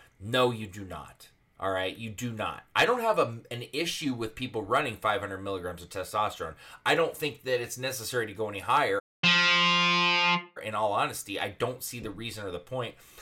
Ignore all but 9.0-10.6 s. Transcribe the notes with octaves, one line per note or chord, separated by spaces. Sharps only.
F3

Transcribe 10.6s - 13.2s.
In all honesty, I don't see the reason or the point.